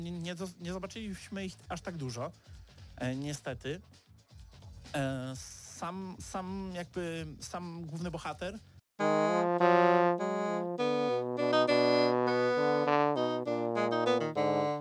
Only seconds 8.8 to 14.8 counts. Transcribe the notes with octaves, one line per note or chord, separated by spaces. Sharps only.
D#3 G#3
F3
F3 F#3
F#3 G#3
F3
D3 B3
B2
B2 D4
D#4
B2 D4
B3
D3
D3
B2 D#4
A#2 D4
G#3
D#4
B3
D#3
G#2 D3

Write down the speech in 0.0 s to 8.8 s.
Nie, nie, nie zobaczyliśmy ich aż tak dużo, e, niestety. E, sam, sam jakby, sam główny bohater